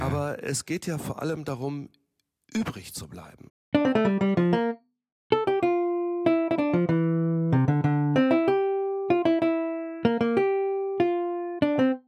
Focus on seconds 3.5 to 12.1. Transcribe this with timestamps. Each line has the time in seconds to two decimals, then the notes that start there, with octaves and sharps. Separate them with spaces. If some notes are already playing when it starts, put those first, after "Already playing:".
3.75 D4
3.85 C4
3.95 A3
4.05 G3
4.21 G3
4.37 F3
4.53 A#3
5.32 A4
5.47 G4
5.63 F4
6.26 E4
6.51 E4
6.58 D4
6.73 F3
6.89 E3
7.52 C3
7.68 D3
7.84 D3
8.16 C4
8.31 E4
8.48 G4
9.10 F4
9.25 E4
9.42 E4
10.05 A#3
10.21 A#3
10.37 G4
11.00 F4
11.62 D4
11.79 C4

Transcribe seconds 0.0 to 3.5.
aber es geht ja vor allem darum, übrig zu bleiben.